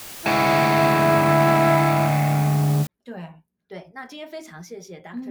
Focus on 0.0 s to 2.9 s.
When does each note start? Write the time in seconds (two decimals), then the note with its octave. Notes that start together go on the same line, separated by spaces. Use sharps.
0.26 D2 G#3 E4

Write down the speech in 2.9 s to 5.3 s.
对，对，那今天非常谢谢 Dr.